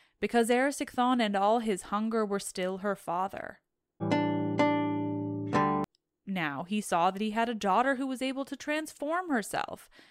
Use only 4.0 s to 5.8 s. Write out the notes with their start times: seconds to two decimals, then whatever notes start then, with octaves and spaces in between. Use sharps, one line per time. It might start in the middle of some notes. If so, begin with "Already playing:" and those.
Already playing: A2 E3 G3
4.11 D4
4.59 D4
5.53 D2 D3 G3